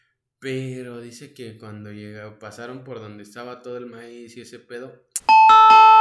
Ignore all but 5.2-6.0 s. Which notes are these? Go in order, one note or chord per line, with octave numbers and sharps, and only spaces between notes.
A5
E6
A5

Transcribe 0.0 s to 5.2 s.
pero dice que cuando llega, pasaron por donde estaba todo el maíz y ese pedo,